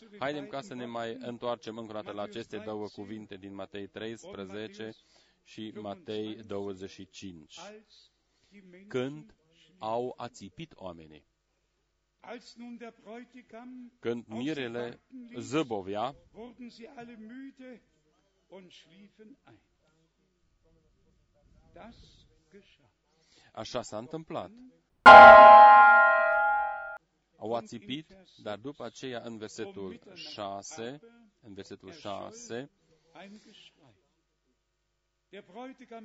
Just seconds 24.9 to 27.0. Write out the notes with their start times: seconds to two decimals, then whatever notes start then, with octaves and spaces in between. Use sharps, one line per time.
25.06 D#5 E5 G5 G#5 C6 F6